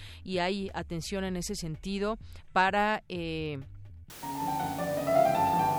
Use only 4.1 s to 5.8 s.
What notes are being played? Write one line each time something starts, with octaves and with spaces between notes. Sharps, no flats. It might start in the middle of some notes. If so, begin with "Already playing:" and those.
C#3 A#5
A5
D2
G5
F#2 F#5
G1 D5
C#3 D#5
E5
C#2 F5
G5
F#2 A5
A5
G1
G5